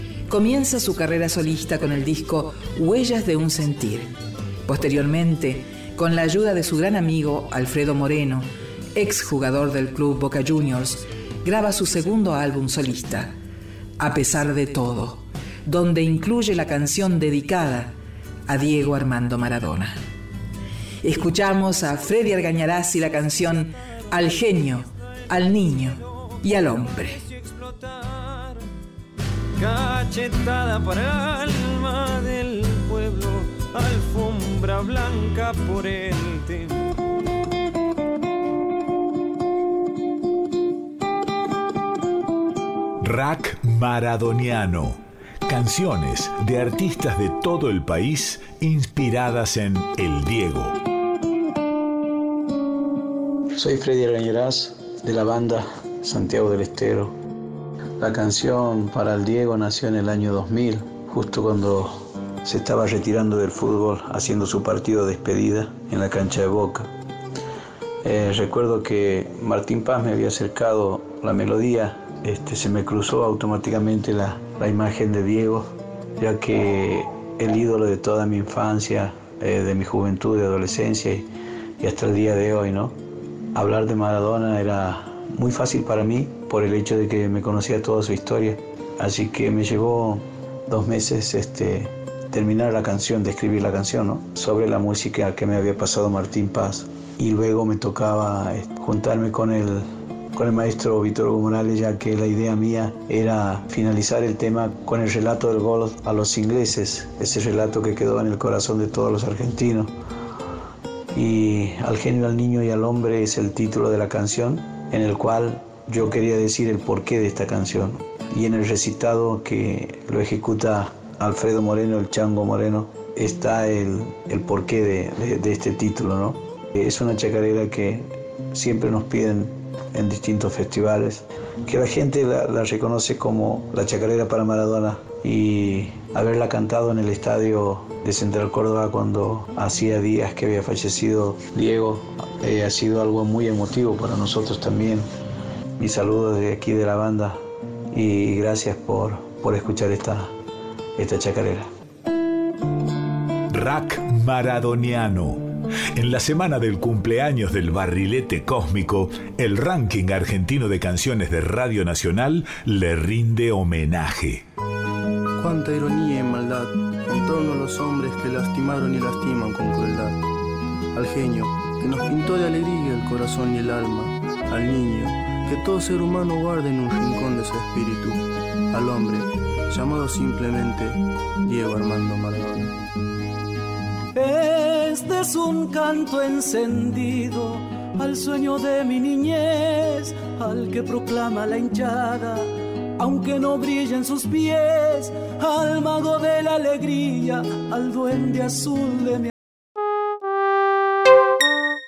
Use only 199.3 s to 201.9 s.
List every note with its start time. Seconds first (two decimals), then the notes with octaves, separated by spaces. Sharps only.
199.77 G#4
200.24 G4
201.05 C5
201.41 D4 A#6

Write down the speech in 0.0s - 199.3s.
Comienza su carrera solista con el disco Huellas de un Sentir. Posteriormente, con la ayuda de su gran amigo Alfredo Moreno, ex jugador del club Boca Juniors, graba su segundo álbum solista, A pesar de todo, donde incluye la canción dedicada a Diego Armando Maradona. Escuchamos a Freddy Argañarás y la canción Al genio, al niño y al hombre. Cachetada para el alma del pueblo, blanca por el tiempo. Rack Maradoniano. Canciones de artistas de todo el país inspiradas en El Diego. Soy Freddy Argañarás de la banda Santiago del Estero. La canción para el Diego nació en el año 2000, justo cuando se estaba retirando del fútbol, haciendo su partido de despedida en la cancha de Boca. Eh, recuerdo que Martín Paz me había acercado la melodía, este, se me cruzó automáticamente la, la imagen de Diego, ya que el ídolo de toda mi infancia, eh, de mi juventud, de adolescencia y, y hasta el día de hoy, ¿no? Hablar de Maradona era muy fácil para mí por el hecho de que me conocía toda su historia. Así que me llevó dos meses este, terminar la canción, de escribir la canción, ¿no? sobre la música que me había pasado Martín Paz. Y luego me tocaba eh, juntarme con el, con el maestro Víctor Hugo Morales, ya que la idea mía era finalizar el tema con el relato del gol a los ingleses, ese relato que quedó en el corazón de todos los argentinos. y Al genio, al niño y al hombre es el título de la canción en el cual yo quería decir el porqué de esta canción. Y en el recitado que lo ejecuta Alfredo Moreno, el Chango Moreno, está el, el porqué de, de, este título. ¿no? Es una chacarera que siempre nos piden en distintos festivales, que la gente la, reconoce como la chacarera para Maradona y haberla cantado en el estadio de Central Córdoba cuando hacía días que había fallecido Diego eh, ha sido algo muy emotivo para nosotros también. Mi saludo desde aquí de la banda y gracias por, por escuchar esta, esta chacarera. Rack Maradoniano. En la semana del cumpleaños del barrilete cósmico, el ranking argentino de canciones de Radio Nacional le rinde homenaje. Cuánta ironía y maldad en torno a los hombres que lastimaron y lastiman con crueldad. Al genio que nos pintó de alegría el corazón y el alma. Al niño que todo ser humano guarda en un rincón de su espíritu. Al hombre llamado simplemente Diego Armando Maradona. Este es un canto encendido al sueño de mi niñez, al que proclama la hinchada aunque no brillen sus pies, al mago de la alegría, al duende azul de mi